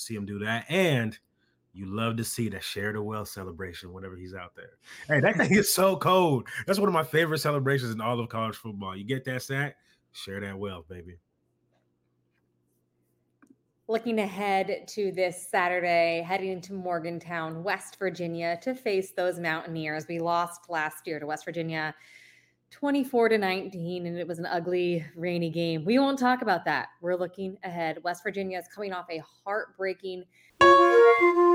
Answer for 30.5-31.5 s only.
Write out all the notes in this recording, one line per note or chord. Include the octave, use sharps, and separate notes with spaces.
F4 C#5
F4
A#4
F5
F4
F4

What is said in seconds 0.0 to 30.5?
see him do that. And you love to see that share the wealth celebration whenever he's out there. Hey, that thing is so cold. That's one of my favorite celebrations in all of college football. You get that sack, share that wealth, baby. Looking ahead to this Saturday, heading to Morgantown, West Virginia to face those Mountaineers. We lost last year to West Virginia 24 to 19, and it was an ugly, rainy game. We won't talk about that. We're looking ahead. West Virginia is coming off a heartbreaking